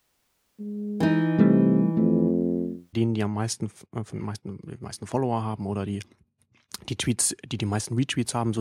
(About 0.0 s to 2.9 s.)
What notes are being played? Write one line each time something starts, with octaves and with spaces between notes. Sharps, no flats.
G#3
E3 D#4
C3 G3 A3
F2 A3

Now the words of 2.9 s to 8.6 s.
denen, die am meisten, äh, von den meisten, die meisten Follower haben oder die die Tweets, die die meisten Retweets haben, so